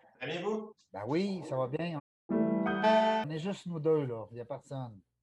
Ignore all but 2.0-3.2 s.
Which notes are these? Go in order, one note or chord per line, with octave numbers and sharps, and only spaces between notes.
E3 G3 A3
F#5 D#6 G6
A3